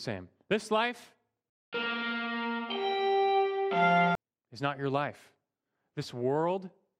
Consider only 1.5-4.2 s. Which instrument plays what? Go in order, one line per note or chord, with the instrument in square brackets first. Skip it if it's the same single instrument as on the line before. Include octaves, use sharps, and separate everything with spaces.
[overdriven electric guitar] A#3
[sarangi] G4 [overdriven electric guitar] G5
[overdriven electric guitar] F3 [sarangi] F5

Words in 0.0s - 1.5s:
same. This life